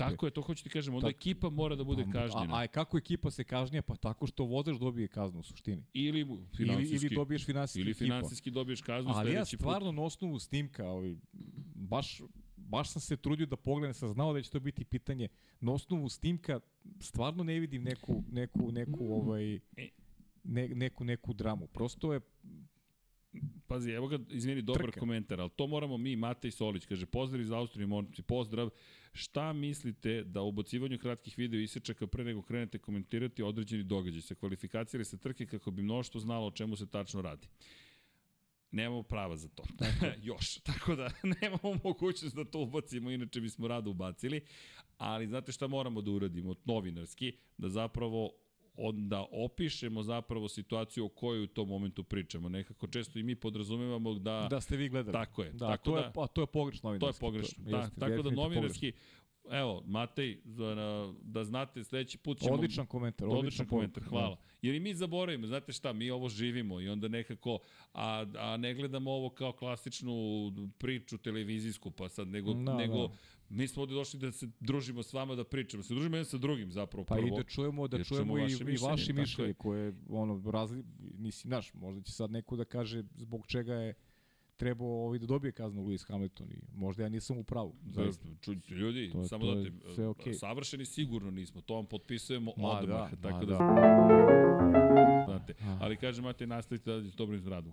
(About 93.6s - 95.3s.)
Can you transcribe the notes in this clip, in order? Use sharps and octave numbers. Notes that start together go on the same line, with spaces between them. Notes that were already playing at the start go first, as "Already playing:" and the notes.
Already playing: F3
A2
D5
A2 E5
F3
F3 A4
A#4
C#3 C#5
F3
F2
C#3 E5
C#3
F5
C#3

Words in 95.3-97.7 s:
znate. A. Ali kažem, Matej, nastavite da s dobrim radom.